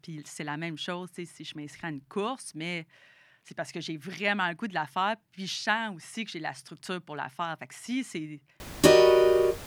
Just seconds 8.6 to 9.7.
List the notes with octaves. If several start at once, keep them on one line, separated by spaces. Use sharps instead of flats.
F#4 G4 A#4 B4 D5 D#5